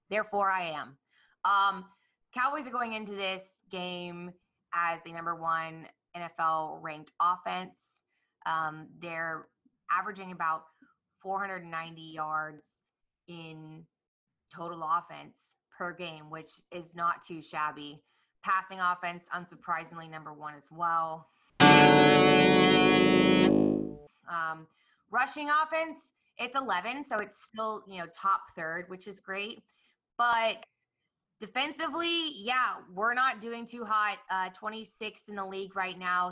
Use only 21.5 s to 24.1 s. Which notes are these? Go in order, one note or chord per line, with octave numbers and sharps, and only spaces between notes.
G#1 D3 F#3 D4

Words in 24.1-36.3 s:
Um, rushing offense, it's 11, so it's still you know top third, which is great. But defensively, yeah, we're not doing too hot. Uh, 26th in the league right now.